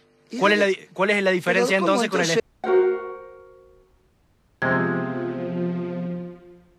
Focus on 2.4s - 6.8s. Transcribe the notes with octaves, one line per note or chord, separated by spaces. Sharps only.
F#4 A#4 C5 F#5
C3 F3 G#3 B3 G#6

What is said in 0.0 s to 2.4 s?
¿Cuál es la, no- di- cuál es la diferencia ¿cómo entonces con el entonces?